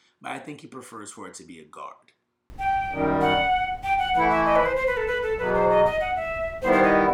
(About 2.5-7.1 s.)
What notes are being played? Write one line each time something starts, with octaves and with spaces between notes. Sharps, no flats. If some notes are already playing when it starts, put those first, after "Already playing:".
G5
F#2 D#3 G3
F#5
G5
F#5
E3 A3 E4 F#5
E5
D#5
B4
C5
C5
B4
A4
B4
A4
E2 B2 F#3 B4
C5
D#5
D#5
F#5
E5
D#3 G3 B3 E4 C5
C5
D#5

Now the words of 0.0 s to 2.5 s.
but I think he prefers for it to be a guard.